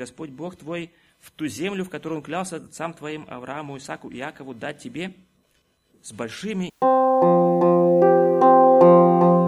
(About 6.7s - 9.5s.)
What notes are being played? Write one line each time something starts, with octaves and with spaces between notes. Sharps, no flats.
C4
F3
F3
G4
C4
F3
F3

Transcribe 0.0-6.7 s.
Господь Бог твой в ту землю, в которую Он клялся сам твоим Аврааму, Исаку и Иакову дать тебе, с большими